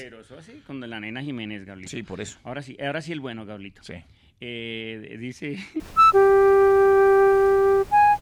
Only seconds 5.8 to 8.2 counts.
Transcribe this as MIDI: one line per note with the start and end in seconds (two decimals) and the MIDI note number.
5.97 6.10 88
6.14 7.82 67
7.91 8.13 80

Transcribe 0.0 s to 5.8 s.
Pero eso así, con la nena Jiménez, Gabrielito. Sí, por eso. Ahora sí, ahora sí el bueno, Gabrielito. Sí. Eh, dice,